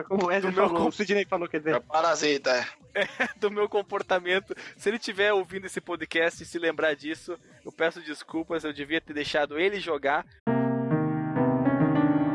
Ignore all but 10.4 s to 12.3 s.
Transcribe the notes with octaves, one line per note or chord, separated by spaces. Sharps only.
C3 A#3
D#3
C3 B3
C#4
D#3
D4